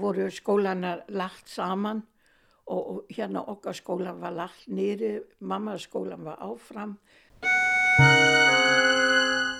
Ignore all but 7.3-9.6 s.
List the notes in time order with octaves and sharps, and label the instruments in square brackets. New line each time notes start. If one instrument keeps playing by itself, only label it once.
[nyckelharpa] F#5
[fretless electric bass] C#3 [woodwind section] D#4 A#4 [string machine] F#6
[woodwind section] C4 G#4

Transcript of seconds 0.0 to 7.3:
voru skólanar lagt saman og hérna okkar skólan var lagt nýri, mammaskólan var áfram